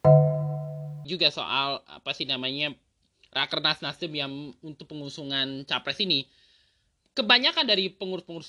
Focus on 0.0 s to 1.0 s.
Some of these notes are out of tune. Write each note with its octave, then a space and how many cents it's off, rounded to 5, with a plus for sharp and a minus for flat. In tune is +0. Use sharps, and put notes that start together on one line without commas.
D3 +15 D#5 +40 F#5 +0